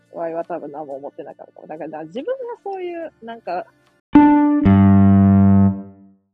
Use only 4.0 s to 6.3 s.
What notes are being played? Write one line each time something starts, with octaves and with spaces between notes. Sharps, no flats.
D4
G2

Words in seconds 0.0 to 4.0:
ワイは多分何も思ってなかったかも。だから、自分がそういう、なんか、